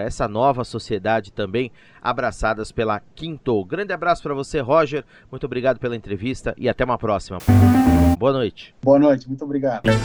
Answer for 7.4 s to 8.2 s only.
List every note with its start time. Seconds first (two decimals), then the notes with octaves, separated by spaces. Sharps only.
7.48 G2 B3
7.62 B3
7.75 C4
7.87 E2 C4